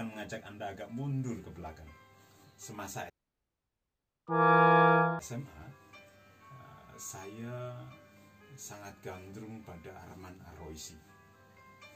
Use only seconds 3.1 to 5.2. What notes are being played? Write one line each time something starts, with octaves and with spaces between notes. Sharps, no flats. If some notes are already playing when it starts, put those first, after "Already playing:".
E3 F4 A#4 G#5 D6